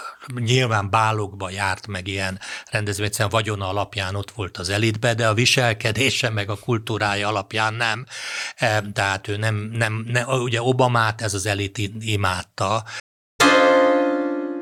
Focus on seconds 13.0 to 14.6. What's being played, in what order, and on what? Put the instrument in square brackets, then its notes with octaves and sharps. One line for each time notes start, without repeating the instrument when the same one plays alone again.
[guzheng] C#4 D4 F4 C5 D#5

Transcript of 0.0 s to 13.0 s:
nyilván bálokba járt meg ilyen rendezvény, egyszerűen vagyona alapján ott volt az elitbe, de a viselkedése meg a kultúrája alapján nem. E, tehát ő nem, nem, nem ugye Obamát ez az elit imádta,